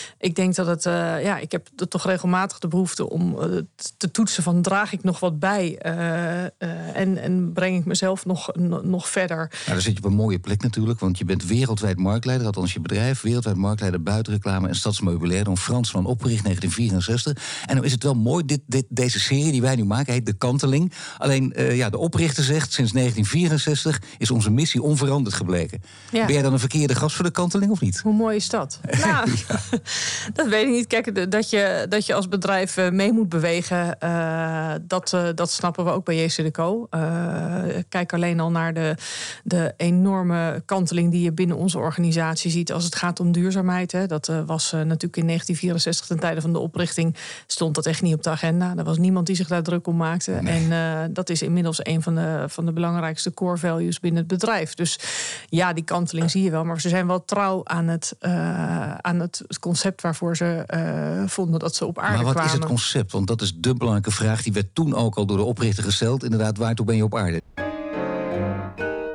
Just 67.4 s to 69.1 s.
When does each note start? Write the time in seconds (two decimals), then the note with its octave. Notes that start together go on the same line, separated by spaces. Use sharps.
67.57 G#3 D4 D#4 D5 G#5 G#6 C#7
67.93 C#3 F#3 A3 C5
68.31 G2 F4
68.78 A3 D#4 G4 A#4 G#5 F#6 D#7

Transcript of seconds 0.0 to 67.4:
ik denk dat het. Uh, ja, ik heb toch regelmatig de behoefte om uh, te toetsen van draag ik nog wat bij. en, en breng ik mezelf nog, nog verder. Nou, dan zit je op een mooie plek natuurlijk. Want je bent wereldwijd marktleider. Althans, je bedrijf, wereldwijd marktleider buitenreclame en stadsmeubilair. Don Fransman opgericht 1964. En dan is het wel mooi, dit, dit, deze serie die wij nu maken heet De Kanteling. Alleen uh, ja, de oprichter zegt, sinds 1964 is onze missie onveranderd gebleken. Ben jij dan een verkeerde gast voor De Kanteling of niet? Hoe mooi is dat? Nou, dat weet ik niet. Kijk, dat je, dat je als bedrijf eh, mee moet bewegen, uh, dat, dat snappen we ook bij JC Co. kijk alleen al naar de, de enorme kanteling die je binnen onze organisatie ziet als als het gaat om duurzaamheid. Hè, dat uh, was uh, natuurlijk in 1964 ten tijde van de oprichting stond dat echt niet op de agenda. Er was niemand die zich daar druk om maakte. En uh, dat is inmiddels een van de, van de belangrijkste core values binnen het bedrijf. Dus ja, die kanteling zie je wel. Maar ze zijn wel trouw aan het, aan het concept waarvoor ze vonden dat ze op aarde kwamen. Maar wat is het concept? Want dat is de belangrijke vraag. Die werd toen ook al door de oprichter gesteld. Inderdaad, waartoe ben je op aarde?